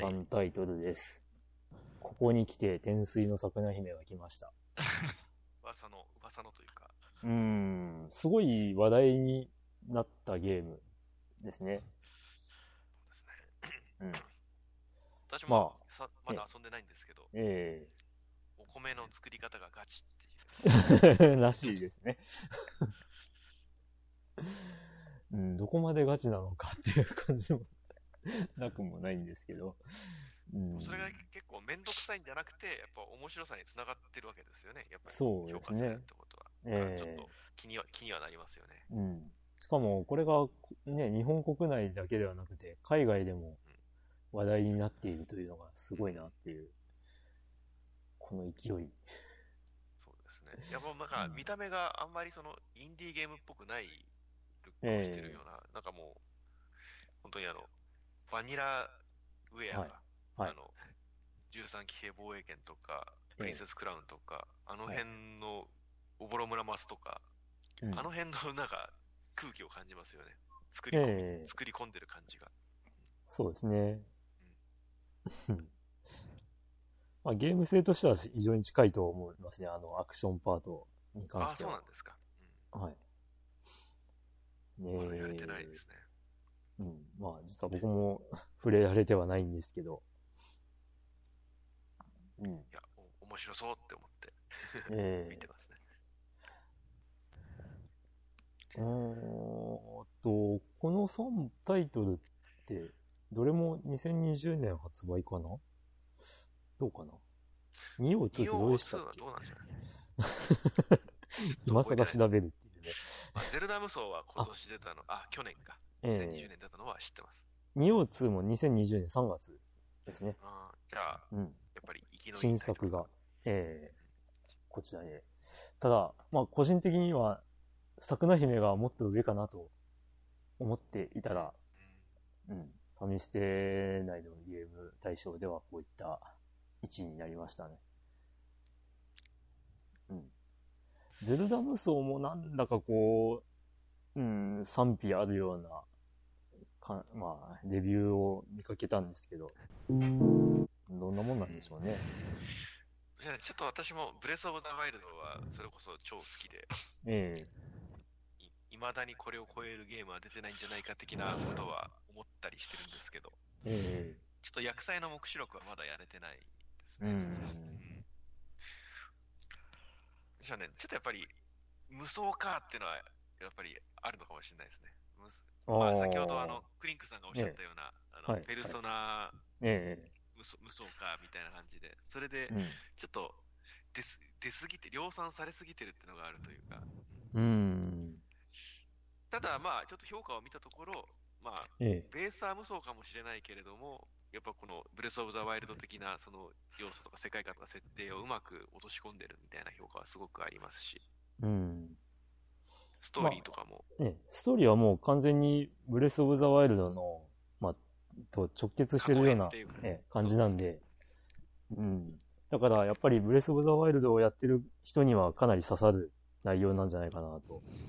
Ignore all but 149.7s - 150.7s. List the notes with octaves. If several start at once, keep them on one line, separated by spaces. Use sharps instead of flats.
C3
D#3 A3 C4 F4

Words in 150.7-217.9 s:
どんなもんなんでしょうね。じゃあちょっと私もブレスオブザワイルドはそれこそ超好きで、えい未だにこれを超えるゲームは出てないんじゃないか的なことは思ったりしてるんですけど、ええちょっと薬剤の目視録はまだやれてないですえう。ね。うんん。じゃあね、ちょっとやっぱり、無双かっていうのは、やっぱりあるのかもしれないですね。まあ、先ほどあの、クリンクさんがおっしゃったような、あの、はい。ペルソナえ無双無双かみたいな感じで、それで。ちょっと出す出すぎて、量産されすぎてるっていうのがあるというか、うん。ただまあ、ちょっと評価を見たところ、まあ、ええ。ベースは無双かもしれないけれども、やっぱこのブレス・オブ・ザ・ワイルド的なその要素とか世界観とか設定をうまく落とし込んでるみたいな評価はすごくありますし、うん。ストーリーとかも、ね、ストーリーはもう完全にブレスオブザワイルドの、まあ、と直結してるようなねええ感じなんで、うん。だからやっぱりブレスオブザワイルドをやってる人にはかなり刺さる内容なんじゃないかなと。